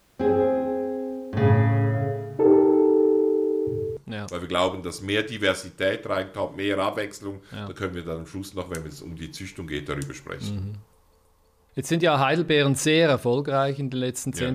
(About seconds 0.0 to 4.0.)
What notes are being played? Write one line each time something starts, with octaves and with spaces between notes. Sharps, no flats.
C4 G#4
A2 C#3
D#4 G4 A4 A#4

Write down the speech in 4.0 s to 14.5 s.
Ja. Weil wir glauben, dass mehr Diversität reinkommt, mehr Abwechslung. Ja. Da können wir dann am Schluss noch, wenn es um die Züchtung geht, darüber sprechen. Jetzt sind ja Heidelbeeren sehr erfolgreich in den letzten 10, Ja.